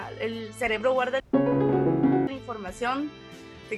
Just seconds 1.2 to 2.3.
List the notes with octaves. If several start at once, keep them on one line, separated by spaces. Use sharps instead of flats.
C#3 C#5
B4
C#2
G#4
C#2 F#4
E3
C#3
F#4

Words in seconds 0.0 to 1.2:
el cerebro guarda